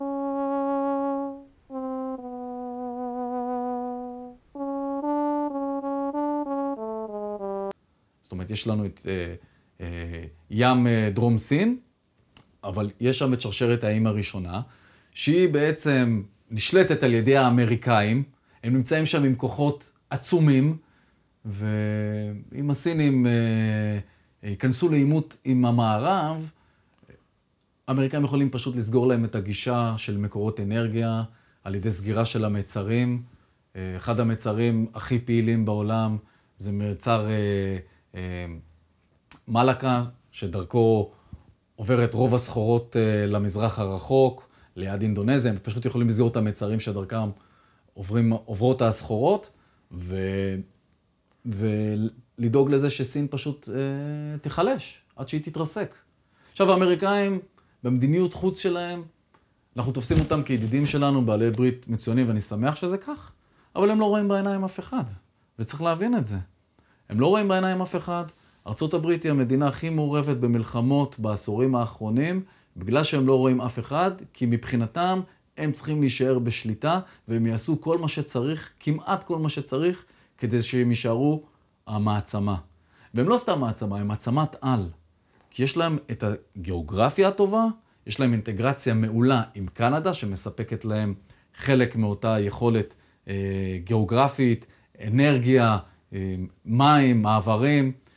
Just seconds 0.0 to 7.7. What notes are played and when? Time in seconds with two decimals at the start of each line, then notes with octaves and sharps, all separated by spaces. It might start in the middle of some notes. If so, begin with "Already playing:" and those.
Already playing: C#4
1.71 C4
2.18 B3
4.55 C#4
5.03 D4
5.50 C#4
5.82 C#4
6.14 D4
6.45 C#4
6.77 A3
7.08 G#3
7.40 G3